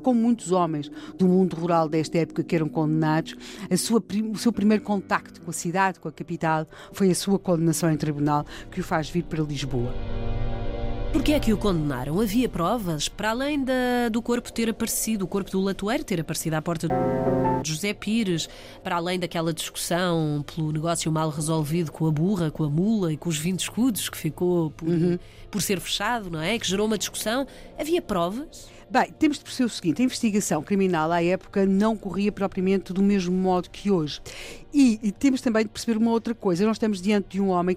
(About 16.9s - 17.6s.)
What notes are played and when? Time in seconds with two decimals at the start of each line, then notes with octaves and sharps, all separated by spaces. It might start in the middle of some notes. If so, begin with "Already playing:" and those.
Already playing: C3 F#3 C4 C5 F#5
16.99 E2
17.26 C3 F#3 C4
17.44 A5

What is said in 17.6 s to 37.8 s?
de José Pires, para além daquela discussão pelo negócio mal resolvido com a burra, com a mula e com os 20 escudos que ficou por, uhum. por ser fechado, não é? Que gerou uma discussão. Havia provas? Bem, temos de perceber o seguinte: a investigação criminal à época não corria propriamente do mesmo modo que hoje. E, e temos também de perceber uma outra coisa: nós estamos diante de um homem